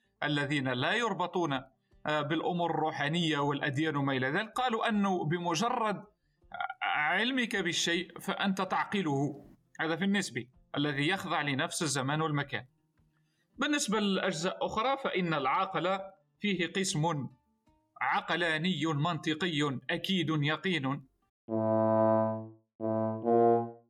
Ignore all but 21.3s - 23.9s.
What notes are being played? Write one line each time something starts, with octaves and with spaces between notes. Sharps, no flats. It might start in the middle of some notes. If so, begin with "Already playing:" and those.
A2
A2
A#2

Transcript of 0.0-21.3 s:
الذين لا يربطون بالأمور الروحانية والأديان وما إلى ذلك قالوا انه بمجرد علمك بالشيء فأنت تعقله. هذا في النسبة الذي يخضع لنفس الزمان والمكان. بالنسبة للاجزاء أخرى فإن العاقل فيه قسم عقلاني منطقي أكيد يقين